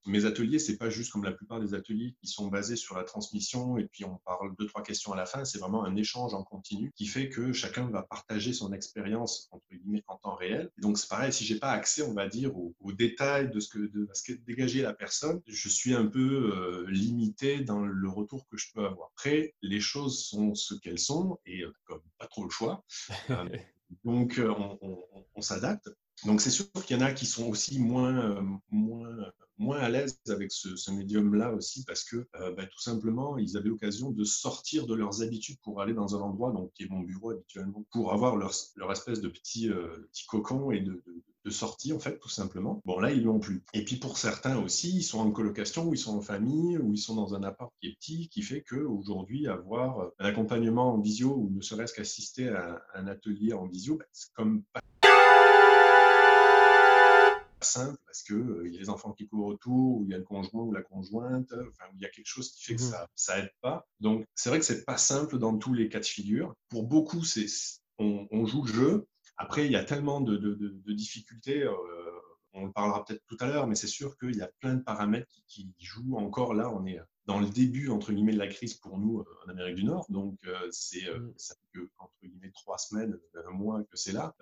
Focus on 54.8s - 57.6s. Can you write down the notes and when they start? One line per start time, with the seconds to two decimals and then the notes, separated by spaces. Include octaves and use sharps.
55.03 G4 G#4 B4 F5 F#5 A5